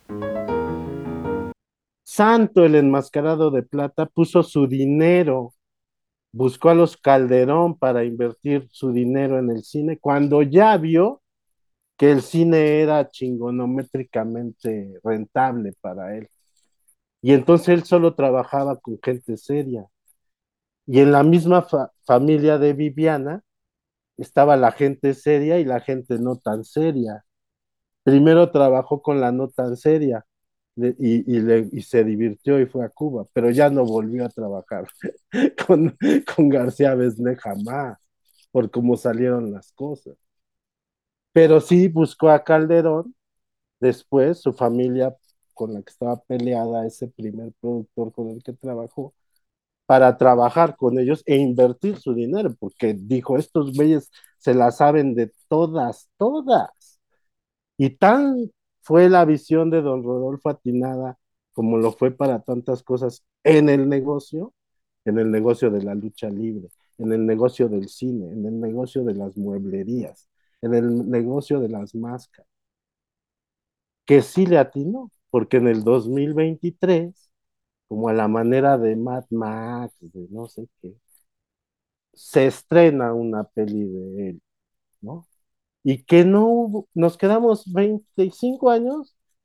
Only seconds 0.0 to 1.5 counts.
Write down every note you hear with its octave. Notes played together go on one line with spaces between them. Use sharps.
G#2
C#5
G#2
E5
E2 A#4
E3
C#3
E2
G2 A#4